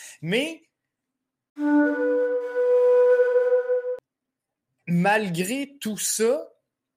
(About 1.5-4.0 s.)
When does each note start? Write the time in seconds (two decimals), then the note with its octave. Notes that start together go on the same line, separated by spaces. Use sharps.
1.58 D4
1.85 B4
2.42 B4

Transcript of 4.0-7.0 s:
malgré tout ça,